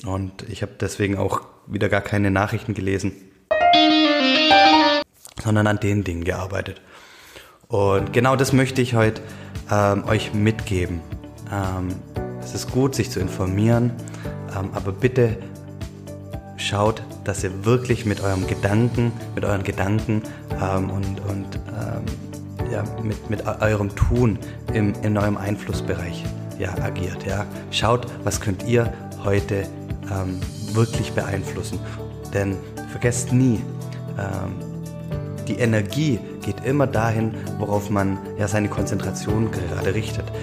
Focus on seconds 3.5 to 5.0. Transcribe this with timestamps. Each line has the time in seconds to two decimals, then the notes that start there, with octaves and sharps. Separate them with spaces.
3.51 D#5
3.61 F5
3.75 D#4
3.90 D#4
4.05 D4
4.20 C4
4.35 D#4
4.50 D4 G5
4.65 D#4
4.73 A#5
4.81 D4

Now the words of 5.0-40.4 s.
sondern an den Dingen gearbeitet. Und genau das möchte ich heute ähm, euch mitgeben. Ähm, es ist gut, sich zu informieren, ähm, aber bitte schaut, dass ihr wirklich mit eurem Gedanken, mit euren Gedanken ähm, und, und ähm, ja, mit, mit eurem Tun im, in eurem Einflussbereich ja, agiert. Ja. Schaut, was könnt ihr heute ähm, wirklich beeinflussen. Denn vergesst nie, ähm, die Energie geht immer dahin, worauf man ja seine Konzentration gerade richtet.